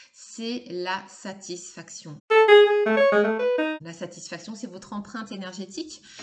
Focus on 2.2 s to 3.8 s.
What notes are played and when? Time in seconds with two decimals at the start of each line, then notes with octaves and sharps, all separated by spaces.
2.31 A4
2.48 G#4
2.66 G#4
2.86 A3
2.97 C#5
3.12 G#3
3.24 A3
3.39 B4
3.58 D#4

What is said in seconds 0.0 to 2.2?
c'est la satisfaction.